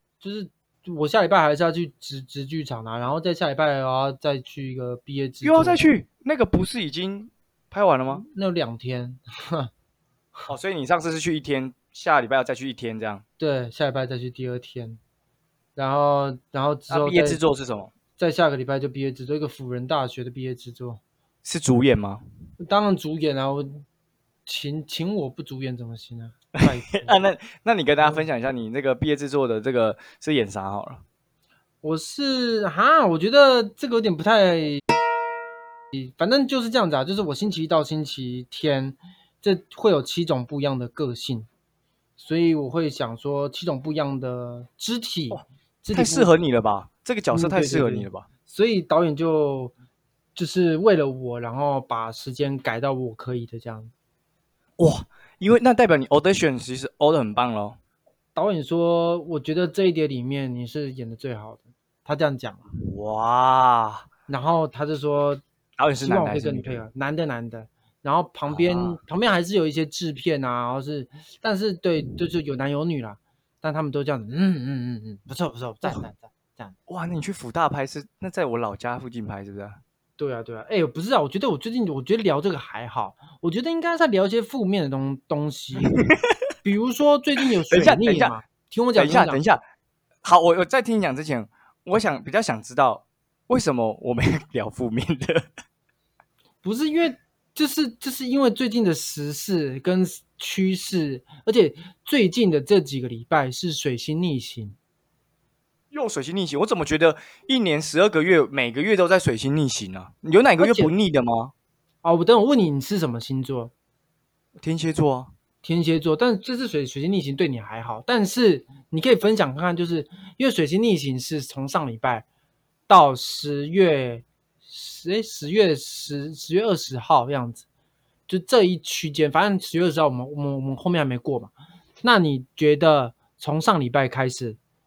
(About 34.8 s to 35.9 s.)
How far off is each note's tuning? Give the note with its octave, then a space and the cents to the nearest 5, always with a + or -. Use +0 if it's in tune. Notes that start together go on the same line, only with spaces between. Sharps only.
A#4 +15 E5 +0